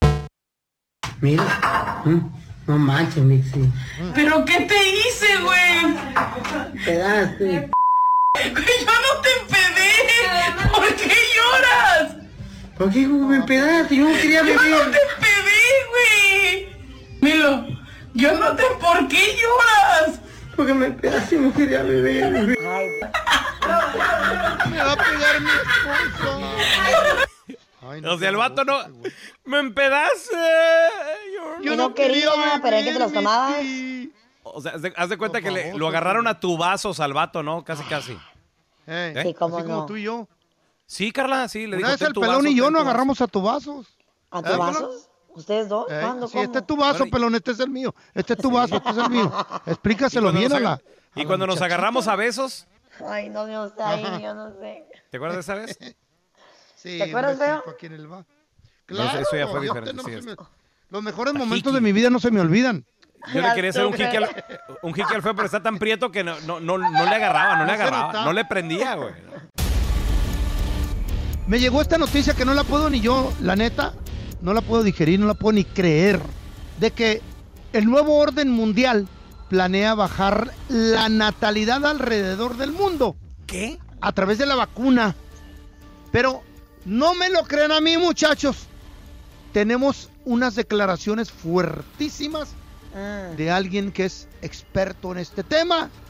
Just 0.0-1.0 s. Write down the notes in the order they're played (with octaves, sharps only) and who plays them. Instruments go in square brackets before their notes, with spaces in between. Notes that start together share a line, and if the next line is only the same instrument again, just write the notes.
[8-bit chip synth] C#2 D3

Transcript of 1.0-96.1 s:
Mira, no manches, Mixi. ¿Pero qué te hice, güey? Pedaste. Yo no te empedé. ¿Por qué lloras? ¿Por qué me pedaste? Yo no quería Yo beber. no te empedé, güey. Milo, yo no te... ¿Por qué lloras? Porque me pedaste y no quería beber. Me va a pegar mi esposo. Ay, O sea, el vato no. Me empedaste. Yo- Yo no quería, pero es que te los tomabas. O sea, haz de, haz de cuenta que le- lo agarraron a tu vaso al vato, ¿no? Casi, casi. Eh, Sí, cómo así como no. tú y yo. Sí, Carla, sí, le Una dijo. vez "Ten el pelón vaso, y yo vaso". agarramos a tu vasos. ¿A ¿Eh, tu vasos? ¿Ustedes dos? Eh, ¿Cuándo? sí, ¿Cómo? este es tu vaso, pelón, este es el mío. Este es tu vaso, este es el mío. Explícaselo bien a la... Y cuando nos agarramos a besos, Ay, no, yo sé, ahí, yo no sé. ¿te acuerdas de esa vez? Sí, ¿Te acuerdas, feo? aquí en el bar. No, eso- ya fue diferente, no sí, me- Los mejores momentos de mi vida no se me olvidan. Yo le quería hacer un jique al, un jique al feo, pero está tan prieto que no, no, no, no le agarraba, no le agarraba, no le prendía, güey. Me llegó esta noticia que no la puedo ni yo, la neta, no la puedo digerir, no la puedo ni creer, de que el nuevo orden mundial planea bajar la natalidad alrededor del mundo. ¿Qué? A través de la vacuna. Pero no me lo crean a mí, muchachos. Tenemos unas declaraciones fuertísimas Mm. de alguien que es experto en este tema.